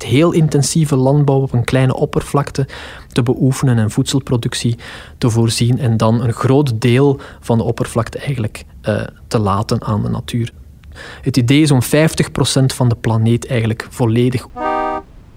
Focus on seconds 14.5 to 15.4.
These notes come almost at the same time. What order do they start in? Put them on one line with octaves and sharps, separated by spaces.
B3 D#4 G4